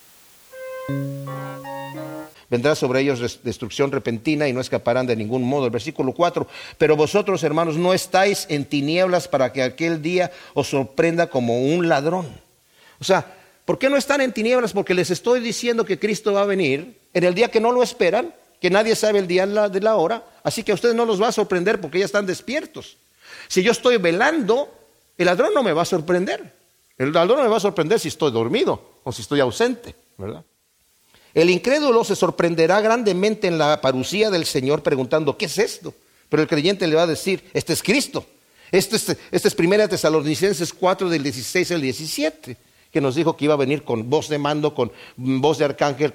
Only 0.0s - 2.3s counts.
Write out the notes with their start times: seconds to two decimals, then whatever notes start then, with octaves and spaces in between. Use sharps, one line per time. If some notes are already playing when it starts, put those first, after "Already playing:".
0.51 C5
0.89 C#3 C#5
1.27 D2 G3 C5 C#6
1.64 C#5 G#5 A#5
1.94 D#3 F3 D#4 C#5 D#5